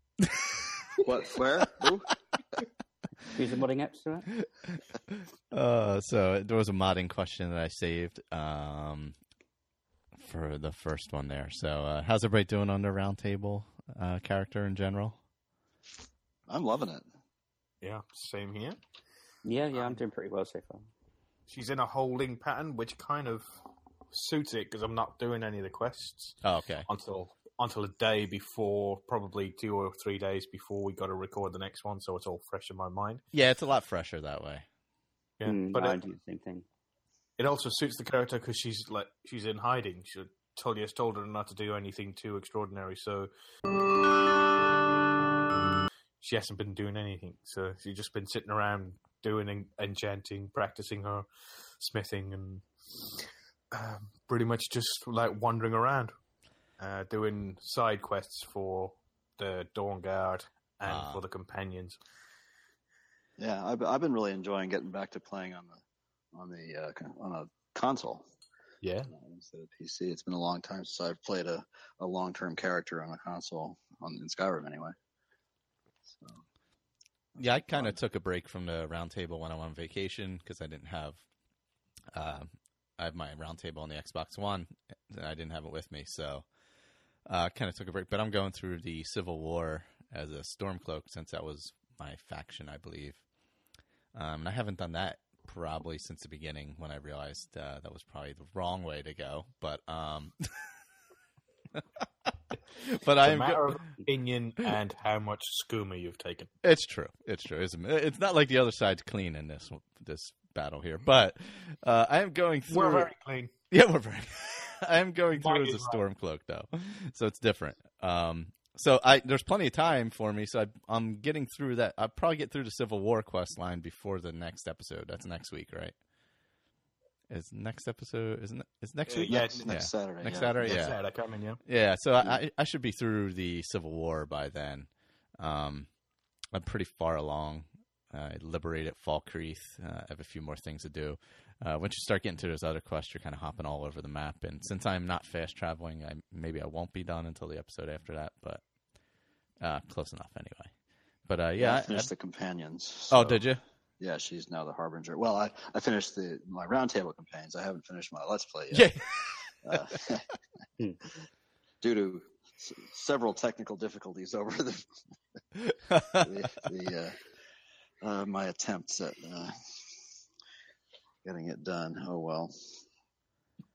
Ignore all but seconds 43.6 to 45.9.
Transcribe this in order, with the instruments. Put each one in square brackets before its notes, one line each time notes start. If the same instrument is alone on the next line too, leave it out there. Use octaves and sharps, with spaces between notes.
[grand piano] G3 [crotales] D6
[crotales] D6
C#6
[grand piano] D4 [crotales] D6
[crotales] F#6
E6
[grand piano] D4 [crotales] A6
[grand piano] D3
D4
D3
[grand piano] F#2 [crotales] E6
[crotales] E6